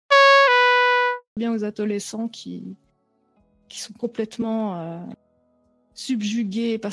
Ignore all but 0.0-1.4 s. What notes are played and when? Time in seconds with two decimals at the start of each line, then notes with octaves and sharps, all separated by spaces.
0.11 C#5
0.48 B4